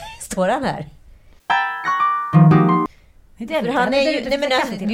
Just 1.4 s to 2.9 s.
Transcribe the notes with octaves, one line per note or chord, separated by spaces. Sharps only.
G5 A#5 B5 E6 G#6 A6
C#6 F#6 A#6 C#7
D6
D#3 F3
F3 G#3 A#3 D#4 F#4 G4
C6